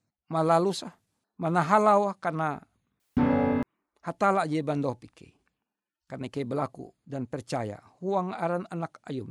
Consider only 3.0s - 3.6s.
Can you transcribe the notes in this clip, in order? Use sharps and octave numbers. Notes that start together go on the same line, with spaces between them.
G1 F2 D3 B3 C#4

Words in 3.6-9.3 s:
hatala je bandau ike. Karena ike berlaku dan percaya. Huang aran anak ayum.